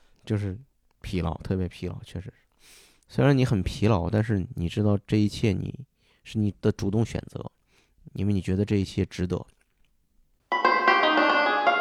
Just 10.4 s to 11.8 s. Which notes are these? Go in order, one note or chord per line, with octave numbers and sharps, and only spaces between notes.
B5
C5
G4
D#4
D4
D4
G#4
F5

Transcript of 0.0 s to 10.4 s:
就是疲劳，特别疲劳，确实。虽然你很疲劳，但是你知道这一切你是你的主动选择，因为你觉得这一切值得。